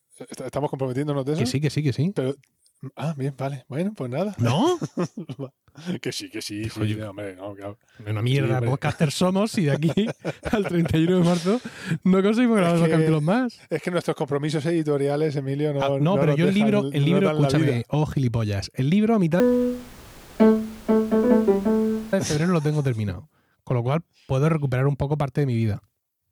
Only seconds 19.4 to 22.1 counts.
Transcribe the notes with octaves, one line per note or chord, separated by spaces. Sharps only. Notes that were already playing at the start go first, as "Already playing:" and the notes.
Already playing: B3
A3
A3
A3
B3
A3
G3
A3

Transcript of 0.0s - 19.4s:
¿Est- ¿Estamos comprometiéndonos de eso? Que sí, que sí, que sí. Pero, ah, bien, vale. Bueno, pues nada. ¿No? Que sí, que sí. sí, hombre, no, claro. Una mierda Sí, de hombre. podcaster somos y de aquí al 31 de marzo no conseguimos grabar dos capítulos más. Es que nuestros compromisos editoriales, Emilio, no. Ah, no, pero yo el libro, el libro, escúchame, oh gilipollas, el libro a mitad